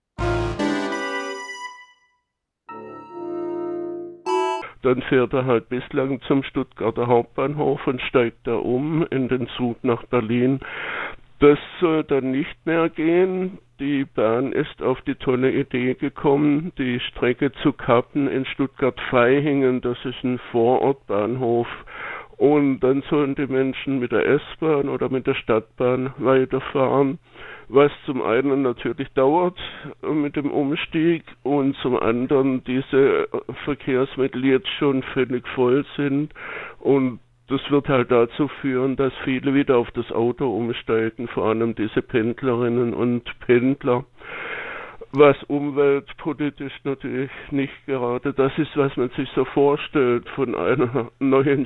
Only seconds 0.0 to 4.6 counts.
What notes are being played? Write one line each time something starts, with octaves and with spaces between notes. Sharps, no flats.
A1 D2 A2 D#4 F4
G#3 B3 C#4 D4 E4 G4
B5
D2 A2 A#5 E6
A1 D#4 F4
E4 F#4 A5 B5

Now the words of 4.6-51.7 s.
dann fährt er halt bislang zum Stuttgarter Hauptbahnhof und steigt da um in den Zug nach Berlin. Das soll dann nicht mehr gehen. Die Bahn ist auf die tolle Idee gekommen, die Strecke zu kappen in Stuttgart-Vaihingen. Das ist ein Vorortbahnhof. Und dann sollen die Menschen mit der S-Bahn oder mit der Stadtbahn weiterfahren was zum einen natürlich dauert mit dem Umstieg und zum anderen diese Verkehrsmittel jetzt schon völlig voll sind. Und das wird halt dazu führen, dass viele wieder auf das Auto umsteigen, vor allem diese Pendlerinnen und Pendler was umweltpolitisch natürlich nicht gerade das ist, was man sich so vorstellt von einer neuen